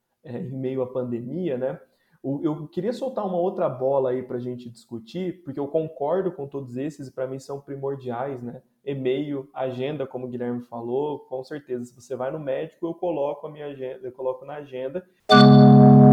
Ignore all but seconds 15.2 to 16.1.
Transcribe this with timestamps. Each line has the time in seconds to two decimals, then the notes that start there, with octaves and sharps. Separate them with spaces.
15.30 C#3 G#3 B3 D6 F#6